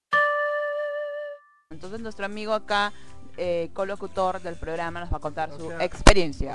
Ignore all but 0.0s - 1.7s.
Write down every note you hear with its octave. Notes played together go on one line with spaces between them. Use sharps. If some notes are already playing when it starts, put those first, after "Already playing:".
D5 D6 A6